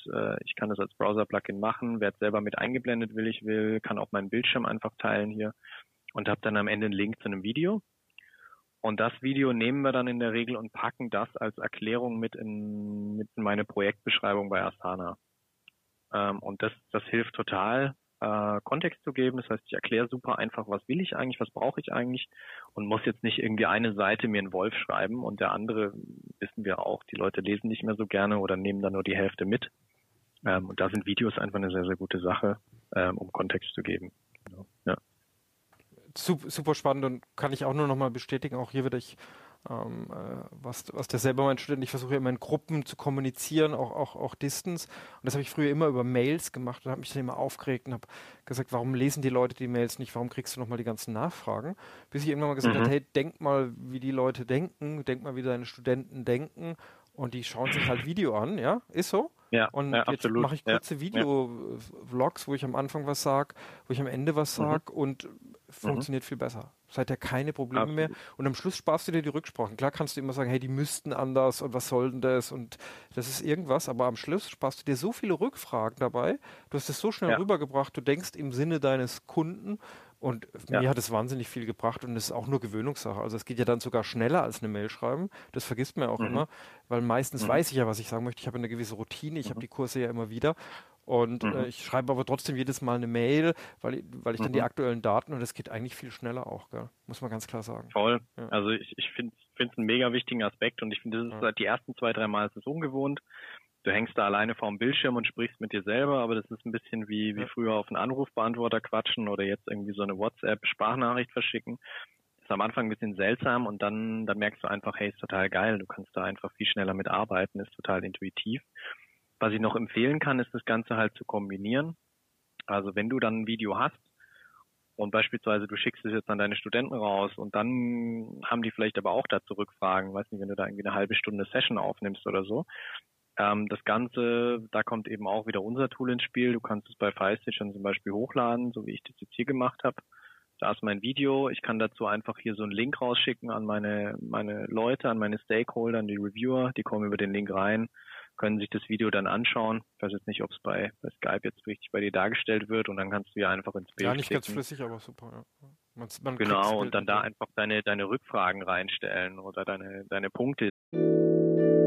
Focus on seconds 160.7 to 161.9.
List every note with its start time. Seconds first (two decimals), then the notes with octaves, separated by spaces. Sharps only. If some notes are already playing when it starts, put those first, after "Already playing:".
160.93 E3 A#3 D4 F#4 A4 D5
161.57 A#3 D4 F#4 A4 D5